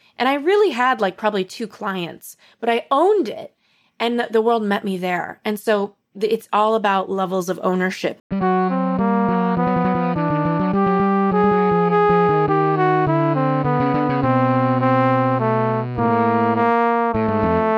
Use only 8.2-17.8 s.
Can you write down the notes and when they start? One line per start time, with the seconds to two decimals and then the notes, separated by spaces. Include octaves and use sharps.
8.32 G3
8.41 F#3 F#4
8.70 C4
8.99 G3 A#3
9.29 F#3
9.57 F3 B3
9.67 F#3
9.76 F3
9.85 F#3
9.95 F3
10.16 E3 D4
10.30 D#3
10.45 E3
10.60 F#3
10.73 G3 G4
10.86 F#3
11.00 G3
11.31 F#3 G#4
11.44 G3
11.51 F#3
11.71 F3
11.90 G#4
12.10 F3
12.29 D#3
12.48 D#3 G4
12.77 F#4
13.07 D3 E4
13.35 C4
13.64 D3 B3
13.80 C#3
13.94 D3
14.09 C#3
14.23 B2 C4
14.81 C4
15.40 A3
15.98 A2 A#3
16.56 A#3
17.14 A2 A3
17.28 G#2
17.43 F2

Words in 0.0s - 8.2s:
And i really had like probably two clients but i owned it and the world met me there. And so it's all about levels of ownership.